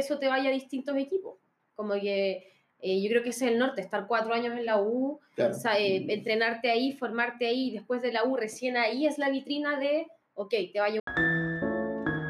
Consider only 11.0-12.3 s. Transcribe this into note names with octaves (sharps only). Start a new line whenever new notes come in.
G#6
E3 A6
A3 C#4 F4
D#3 G#6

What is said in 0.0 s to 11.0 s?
eso te vayas a distintos equipos. Como que eh, yo creo que ese es el norte, estar cuatro años en la U, Claro. o sea, eh, entrenarte ahí, formarte ahí, después de la U, recién ahí es la vitrina de, ok, te vaya